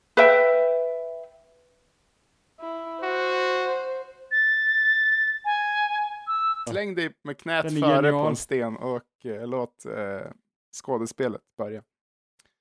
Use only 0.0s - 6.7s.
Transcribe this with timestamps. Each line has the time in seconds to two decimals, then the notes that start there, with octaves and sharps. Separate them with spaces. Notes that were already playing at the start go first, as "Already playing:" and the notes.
0.17 B4 E5 G5
2.60 E4
3.03 F#4 C5
4.32 A6
5.45 G#5
6.27 E6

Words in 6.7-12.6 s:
Släng dig med knät före på en sten och eh, låt eh, skådespelet börja.